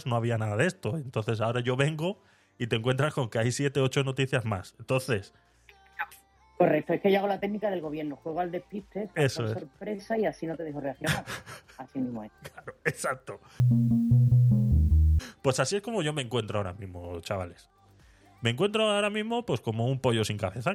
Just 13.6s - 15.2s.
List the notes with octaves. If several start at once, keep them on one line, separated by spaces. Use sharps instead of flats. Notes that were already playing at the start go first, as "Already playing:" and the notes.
Already playing: B2
A#3
A#3
B2
B2
G#3
D#2
D#2